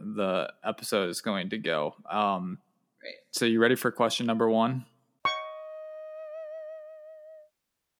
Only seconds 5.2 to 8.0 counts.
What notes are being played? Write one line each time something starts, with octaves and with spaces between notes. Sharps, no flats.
D#5 C#6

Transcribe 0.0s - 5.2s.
the episode is going to go. Um, Great. So you ready for question number one?